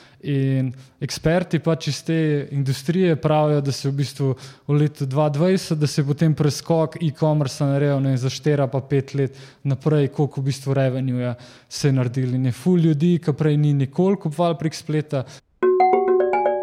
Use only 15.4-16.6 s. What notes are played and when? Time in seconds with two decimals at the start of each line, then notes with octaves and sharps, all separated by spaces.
15.63 F#4
15.80 F#5
15.93 G4
16.08 F#4
16.20 D5
16.33 G#5
16.46 D5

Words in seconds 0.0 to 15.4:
In eksperti pač iz te industrije pravijo, da se v bistvu v letu 2020, da se je potem preskok e-commerce naredil in zaštera pa pet let naprej, koliko v bistvu revenue se je naredili. In je ful ljudi, ki prej ni nikoli kupovali prek spleta,